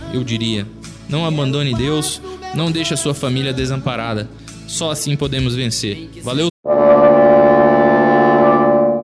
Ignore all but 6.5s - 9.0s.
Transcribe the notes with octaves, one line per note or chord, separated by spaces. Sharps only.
D2 A#2 D5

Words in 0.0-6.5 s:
eu diria: não abandone Deus, não deixe a sua família desamparada. Só assim podemos vencer. Valeu,